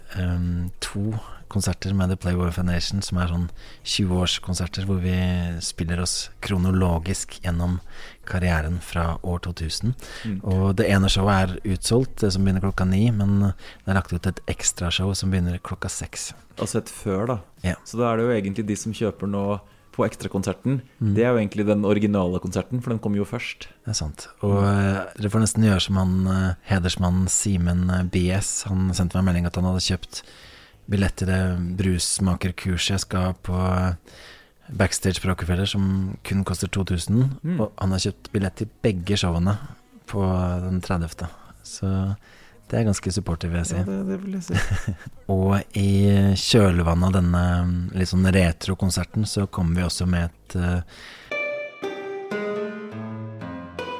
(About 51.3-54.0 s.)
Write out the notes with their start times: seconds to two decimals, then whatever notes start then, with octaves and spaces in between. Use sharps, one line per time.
51.32 D5
51.84 G4
52.31 G#3
52.56 A3
52.92 A2
53.41 F2
53.79 B4